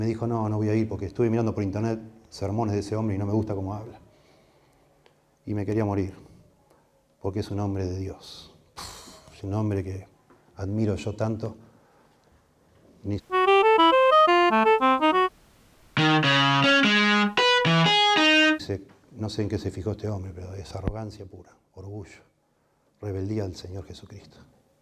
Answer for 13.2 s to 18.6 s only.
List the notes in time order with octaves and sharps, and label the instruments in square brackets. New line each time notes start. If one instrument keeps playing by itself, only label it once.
[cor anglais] F#4
G4
A4
E4
C5
D#5
F4
A3
A4
C4
D#4
F#4
[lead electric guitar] D#3
C#3
C#4
G#3
B4
E3
G#4
D#4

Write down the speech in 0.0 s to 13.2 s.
me dijo, no, no voy a ir porque estuve mirando por internet sermones de ese hombre y no me gusta cómo habla. Y me quería morir, porque es un hombre de Dios. Es un hombre que admiro yo tanto. Ni